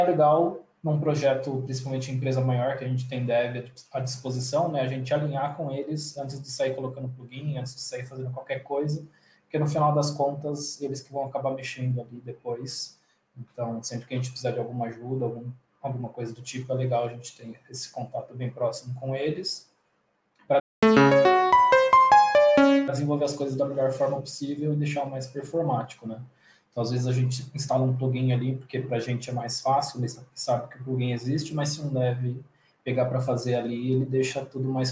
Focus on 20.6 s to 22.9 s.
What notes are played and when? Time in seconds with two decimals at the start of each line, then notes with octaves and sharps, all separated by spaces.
20.83 A3
20.96 C#3
21.11 C#5
21.25 F#4
21.52 B5
21.72 C5
21.93 C6
22.12 G#5
22.35 D5
22.57 C#4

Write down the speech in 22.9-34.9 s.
desenvolver as coisas da melhor forma possível e deixar o mais performático, né. Então, às vezes a gente instala um plugin ali porque para a gente é mais fácil, sabe que o plugin existe, mas se um dev pegar para fazer ali, ele deixa tudo mais